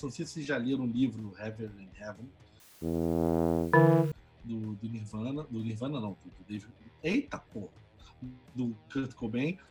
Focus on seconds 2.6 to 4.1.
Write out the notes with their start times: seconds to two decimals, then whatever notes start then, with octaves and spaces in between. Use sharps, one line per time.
2.83 E2
3.73 D3 E3